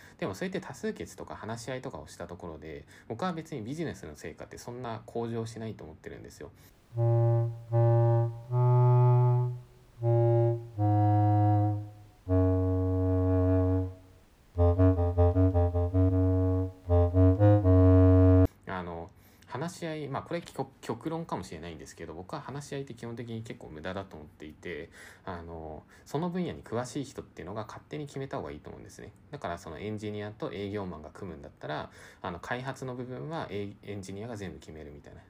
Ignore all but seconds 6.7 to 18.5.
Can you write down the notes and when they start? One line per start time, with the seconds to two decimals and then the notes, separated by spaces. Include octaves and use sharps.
6.94 A#2
7.71 A#2
8.47 B2
9.99 A#2
10.76 G#2
12.29 F#2
14.58 F2
14.77 F#2
14.96 F2
15.16 F2
15.34 F#2
15.53 F2
15.73 F2
15.92 F#2
16.10 F#2
16.87 F2
17.13 F#2
17.38 G#2
17.64 F#2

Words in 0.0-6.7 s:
でもそうやって多数決とか話し合いとかをしたところで、僕は別にビジネスの成果ってそんな向上しないと思ってるんですよ。